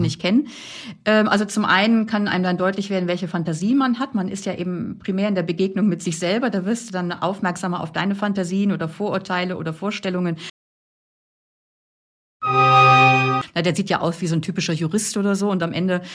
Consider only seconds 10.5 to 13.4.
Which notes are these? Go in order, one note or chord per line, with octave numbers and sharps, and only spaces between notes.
C3 G4 D#6